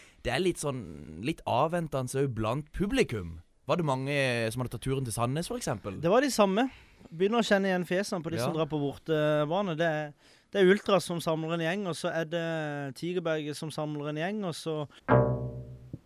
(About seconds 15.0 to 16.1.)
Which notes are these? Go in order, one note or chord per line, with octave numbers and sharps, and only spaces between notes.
C2 B2 A#3 C4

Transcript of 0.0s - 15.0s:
det er litt sånn litt avventende òg blant publikum. Var det mange som hadde tatt turen til Sandnes, f.eks.? Det var de samme. Begynner å kjenne igjen fjesene på de som drar på bortebane. Det, det er Ultras som samler en gjeng, og så er det Tigerberget som samler en gjeng, og så,